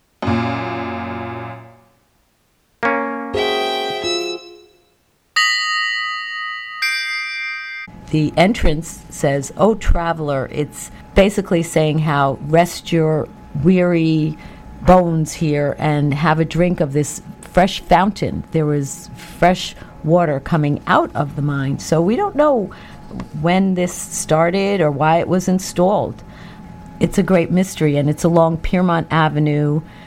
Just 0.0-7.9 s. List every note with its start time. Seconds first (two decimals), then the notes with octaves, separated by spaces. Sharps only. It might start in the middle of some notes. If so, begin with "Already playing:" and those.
0.22 F#2 A#2
2.83 A#3 C#4
3.34 F#4 G#4 C5 E5 G5
4.04 F4 E6
5.36 D#6 A#6 B6 F#7
6.82 G6 C7 D7